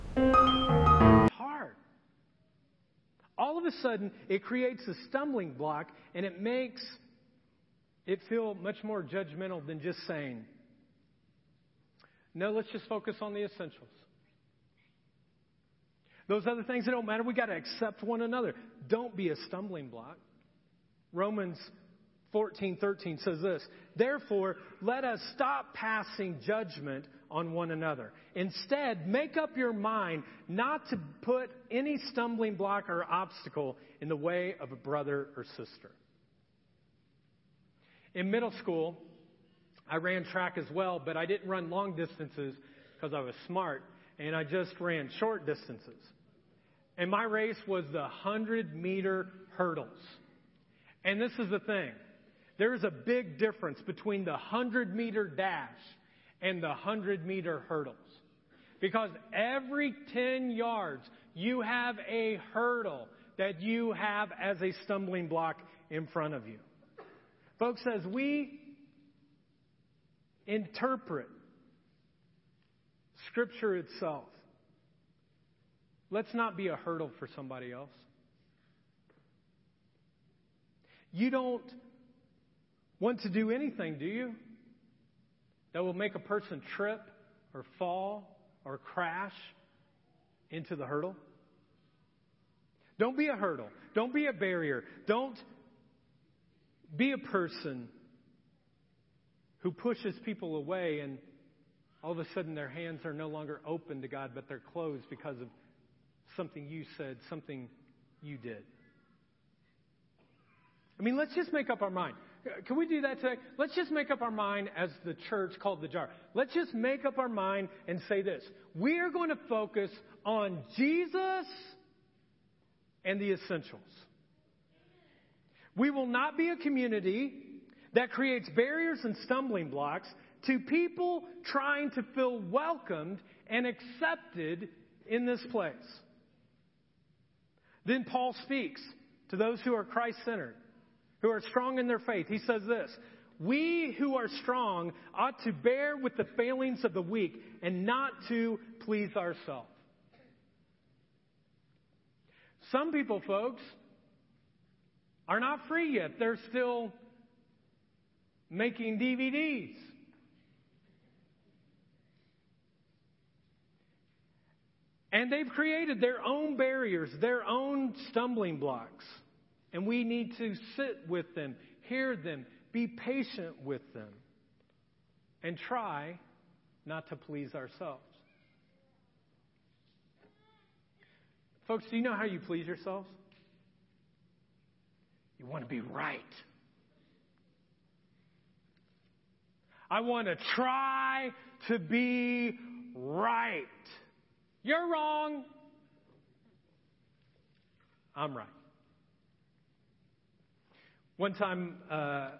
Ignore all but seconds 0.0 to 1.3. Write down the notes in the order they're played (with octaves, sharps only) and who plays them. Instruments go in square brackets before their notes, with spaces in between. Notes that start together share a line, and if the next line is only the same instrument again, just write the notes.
[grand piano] C4
D#6
G7
D#2
D#6
A2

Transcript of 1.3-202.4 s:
hard? All of a sudden it creates a stumbling block and it makes it feel much more judgmental than just saying, no, let's just focus on the essentials. Those other things that don't matter, we got to accept one another. Don't be a stumbling block. Romans 14:13 says this, "Therefore, let us stop passing judgment on one another. Instead, make up your mind not to put any stumbling block or obstacle in the way of a brother or sister." In middle school, I ran track as well, but I didn't run long distances because I was smart, and I just ran short distances. And my race was the 100 meter hurdles. And this is the thing. There is a big difference between the 100 meter dash and the 100 meter hurdles. Because every 10 yards, you have a hurdle that you have as a stumbling block in front of you. Folks, as we interpret Scripture itself, let's not be a hurdle for somebody else. You don't want to do anything, do you? that will make a person trip or fall or crash into the hurdle? Don't be a hurdle. Don't be a barrier. Don't be a person who pushes people away and all of a sudden their hands are no longer open to God, but they're closed because of something you said, something you did. I mean, let's just make up our mind. Can we do that today? Let's just make up our mind as the church called the jar. Let's just make up our mind and say this. We are going to focus on Jesus and the essentials. We will not be a community that creates barriers and stumbling blocks to people trying to feel welcomed and accepted in this place. Then Paul speaks to those who are Christ centered who are strong in their faith. He says this We who are strong ought to bear with the failings of the weak and not to please ourselves. Some people, folks, are not free yet. They're still making DVDs. And they've created their own barriers, their own stumbling blocks. And we need to sit with them, hear them, be patient with them, and try not to please ourselves. Folks, do you know how you please yourselves? You want to be right. I want to try to be right. You're wrong. I'm right. One time uh,